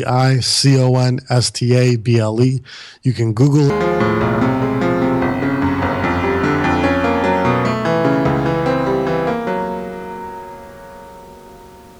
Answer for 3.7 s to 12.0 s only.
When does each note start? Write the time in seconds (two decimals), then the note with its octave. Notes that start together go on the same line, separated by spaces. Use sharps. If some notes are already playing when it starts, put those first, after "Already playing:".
Already playing: D#2 G#3
3.81 F3
4.00 A2
4.21 B1
4.41 C3
4.62 G#3
4.81 F3
5.02 C3
5.22 G1
5.42 C#3
5.62 F#2
5.82 G1
6.04 F2
6.23 G3
6.43 D3
6.64 F2
6.83 C#4
7.04 A#3
7.24 F#3
7.45 B2
7.65 A3
7.85 E3
8.05 C#3
8.25 C#2
8.46 E3
8.66 C4
8.86 G3
9.07 E3
9.27 A#3
9.47 F#3